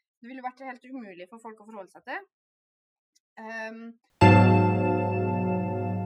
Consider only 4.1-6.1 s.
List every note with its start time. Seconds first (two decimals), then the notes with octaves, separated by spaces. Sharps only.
4.21 G#2 B2 F#3 F5 A5 E7